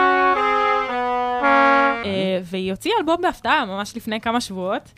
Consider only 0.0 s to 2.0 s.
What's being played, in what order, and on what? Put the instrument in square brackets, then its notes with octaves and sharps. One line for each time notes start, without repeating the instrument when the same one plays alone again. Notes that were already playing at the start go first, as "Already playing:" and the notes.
Already playing: [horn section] C#4 [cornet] F#4
[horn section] C4 [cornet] G#4
[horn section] B3
[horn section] A#3 [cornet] C#4